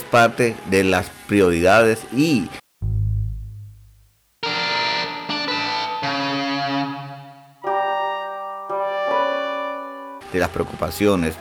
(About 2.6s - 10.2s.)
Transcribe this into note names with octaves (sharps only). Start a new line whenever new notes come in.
G#1
D4 A#4
D4
B4 A5
C#3
G3 G4 A#5
G3 D5
C#4 B4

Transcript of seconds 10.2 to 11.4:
de las preocupaciones